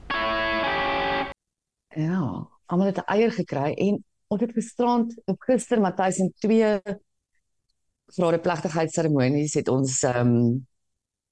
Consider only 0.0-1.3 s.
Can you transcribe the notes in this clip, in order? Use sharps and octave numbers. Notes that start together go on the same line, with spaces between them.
E4 C#5
C#4 G4